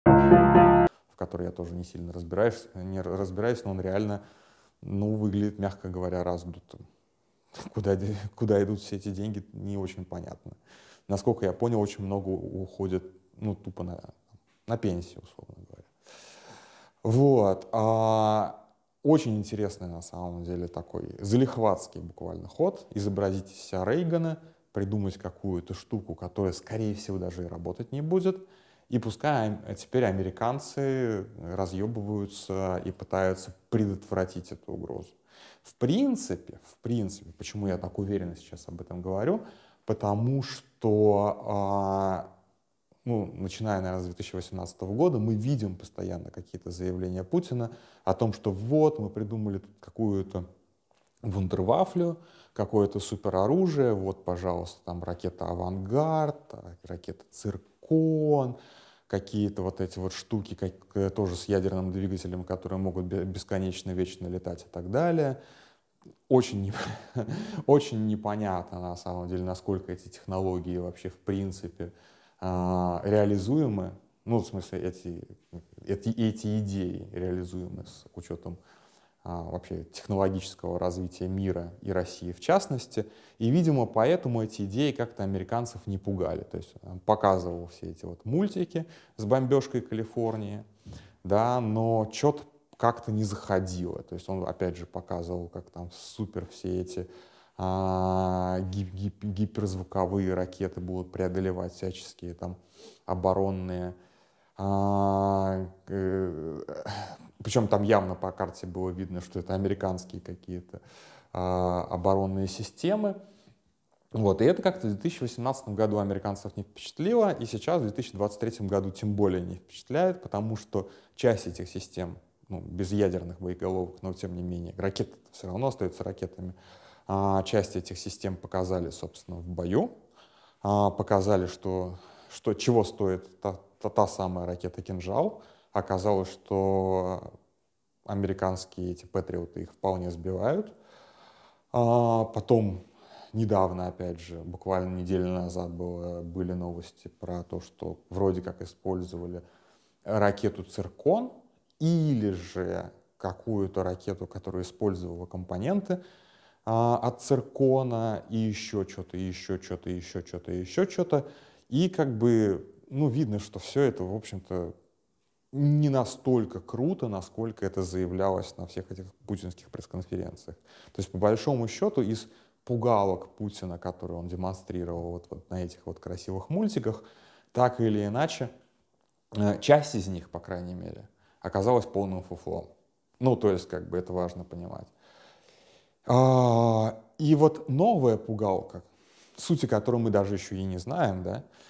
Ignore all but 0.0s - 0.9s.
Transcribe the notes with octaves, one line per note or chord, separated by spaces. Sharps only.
C#2
F3
F3